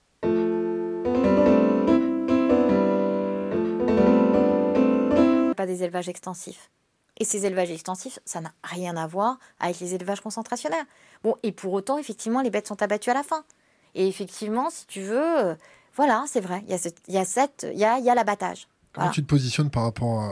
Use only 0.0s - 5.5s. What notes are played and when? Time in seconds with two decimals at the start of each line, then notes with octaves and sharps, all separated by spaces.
0.23 F3 A3
1.05 B3
1.15 C4
1.23 G3 B3
1.37 D4
1.46 A3 C4
1.87 C4 E4
2.28 C4 E4
2.49 B3 D4
2.69 G3
3.51 F3 A3
3.80 B3
3.88 A3
3.97 G3 B3
4.06 A3 C4
4.33 B3 D4
4.75 A3 C4
5.11 D4
5.16 C4 E4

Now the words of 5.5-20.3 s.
pas des élevages extensifs? Et ces élevages extensifs, ça n'a rien à voir avec les élevages concentrationnaires. Bon, et pour autant, effectivement, les bêtes sont abattues à la fin. Et effectivement, si tu veux, euh, voilà, c'est vrai, il y a, il y a, cette, il y a, y a l'abattage. Comment tu te positionnes par rapport